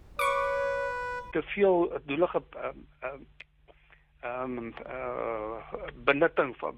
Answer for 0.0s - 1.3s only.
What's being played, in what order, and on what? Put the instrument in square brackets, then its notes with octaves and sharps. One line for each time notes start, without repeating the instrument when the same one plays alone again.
[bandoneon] B4 [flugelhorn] C#5 [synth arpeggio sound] C#6 D6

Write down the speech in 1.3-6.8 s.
te veel doelige ehm uh, ehm um, uh benutting van